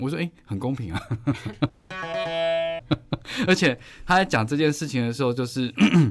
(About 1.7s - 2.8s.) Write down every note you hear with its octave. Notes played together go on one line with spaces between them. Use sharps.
F#3
E3
F#3
E3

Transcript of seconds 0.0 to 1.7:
我说，哎，很公平啊！